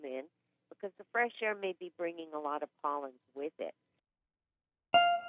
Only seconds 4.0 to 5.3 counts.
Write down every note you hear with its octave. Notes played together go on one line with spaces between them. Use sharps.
F5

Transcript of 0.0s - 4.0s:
in because the fresh air may be bringing a lot of pollens with it.